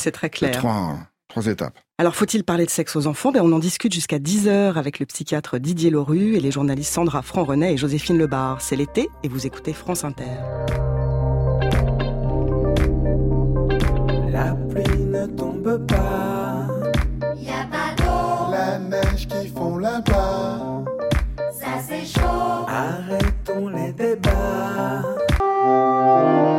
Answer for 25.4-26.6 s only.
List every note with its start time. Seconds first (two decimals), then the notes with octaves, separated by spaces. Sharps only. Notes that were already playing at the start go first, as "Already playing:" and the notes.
Already playing: G4
25.61 C3
25.87 C3
26.04 G4
26.15 D#3 F4
26.33 D4
26.41 D#4